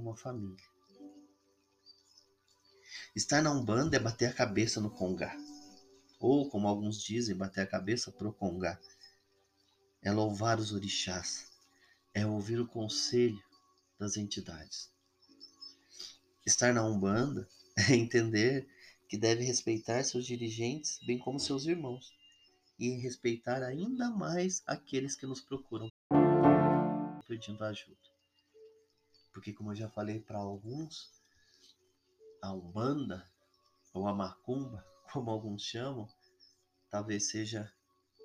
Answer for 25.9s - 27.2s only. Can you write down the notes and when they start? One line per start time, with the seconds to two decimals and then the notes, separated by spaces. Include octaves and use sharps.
26.11 D3 F3 A3 D4 F4
26.43 D3 F3 A3 D4 F4